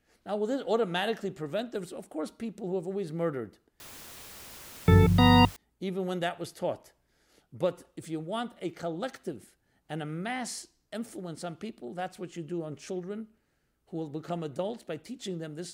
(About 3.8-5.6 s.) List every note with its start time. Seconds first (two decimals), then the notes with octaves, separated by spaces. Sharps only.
4.88 G1 C2 F#2 F3 A4
5.18 B3 A#5